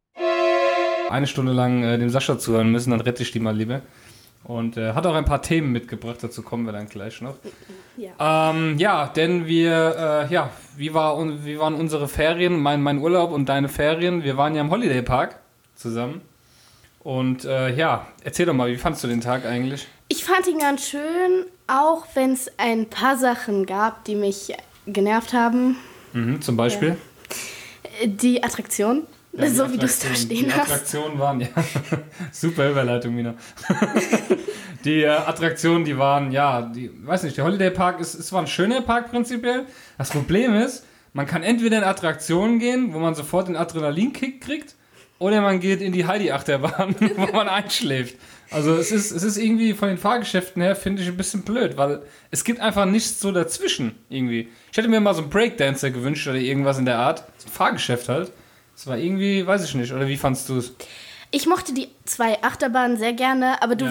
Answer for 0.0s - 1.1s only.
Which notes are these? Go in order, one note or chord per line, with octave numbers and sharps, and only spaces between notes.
F4 C#5 E5